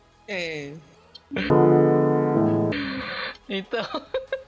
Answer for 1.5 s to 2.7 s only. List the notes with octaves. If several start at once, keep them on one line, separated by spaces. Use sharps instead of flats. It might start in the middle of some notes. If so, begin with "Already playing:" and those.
Already playing: D3 F3 G#3 B3
A2 E3 G#3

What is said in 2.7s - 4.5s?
Então,